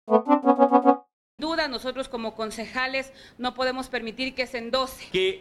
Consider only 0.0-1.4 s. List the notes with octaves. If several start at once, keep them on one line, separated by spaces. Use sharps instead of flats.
A3 B3
C4 D4
B3 C#4
B3 C#4
B3 C#4
B3 C#4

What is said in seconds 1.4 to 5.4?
duda, nosotros como concejales no podemos permitir que se endose. Que